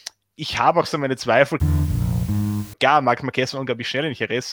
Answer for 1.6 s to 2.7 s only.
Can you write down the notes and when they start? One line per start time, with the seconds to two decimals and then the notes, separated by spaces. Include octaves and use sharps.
1.61 E2 D3
1.88 F1 A#1
2.29 G#2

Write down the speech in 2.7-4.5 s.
Klar, Marc Marquez war unglaublich schnell in Jerez.